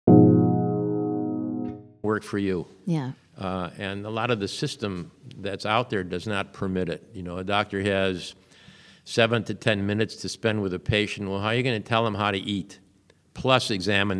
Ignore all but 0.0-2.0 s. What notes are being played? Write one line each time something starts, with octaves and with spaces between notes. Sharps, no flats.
G#2 B2 F3